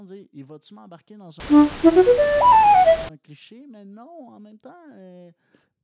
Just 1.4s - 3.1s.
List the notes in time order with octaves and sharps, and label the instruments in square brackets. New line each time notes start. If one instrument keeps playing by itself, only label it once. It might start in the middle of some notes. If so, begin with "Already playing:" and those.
[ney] D4
E4
F#4
B4
D5
B5
A5
G#5
F#5
E5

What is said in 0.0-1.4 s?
de dire Il va-tu m'embarquer dans